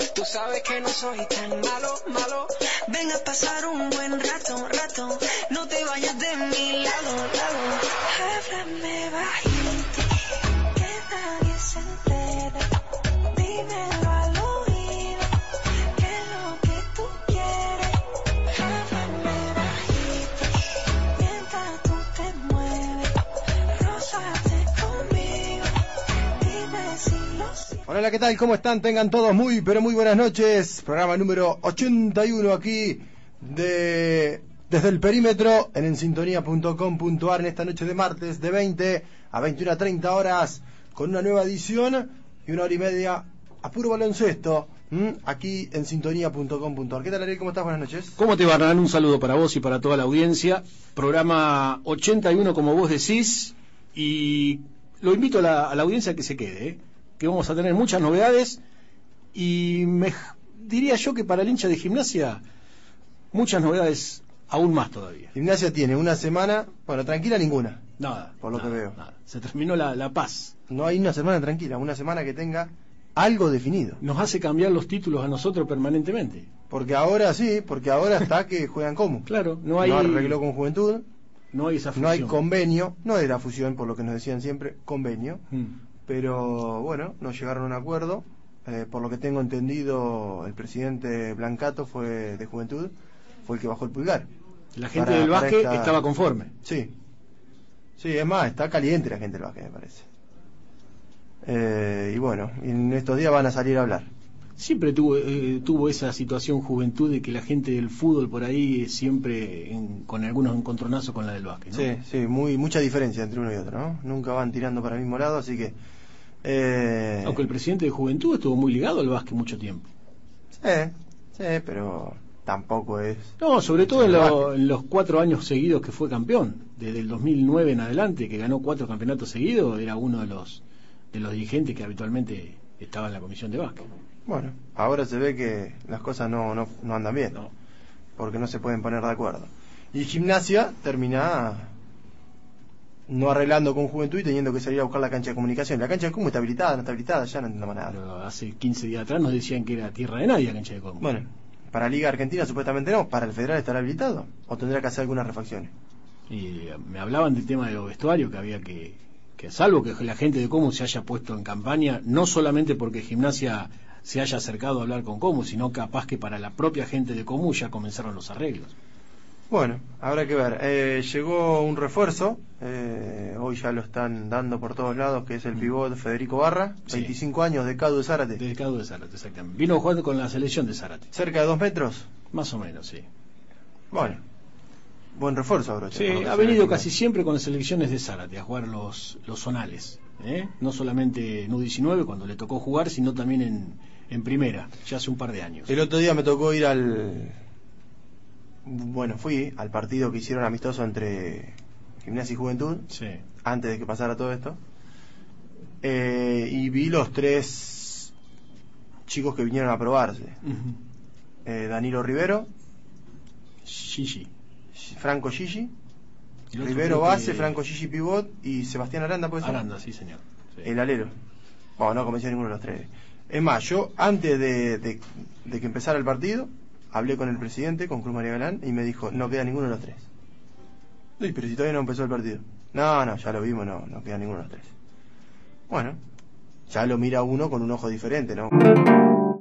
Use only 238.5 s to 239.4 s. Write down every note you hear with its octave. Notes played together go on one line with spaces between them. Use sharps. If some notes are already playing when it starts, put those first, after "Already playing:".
Already playing: D#2 D3 F3
A#3
A3
C4
D2 D3 G3 A#3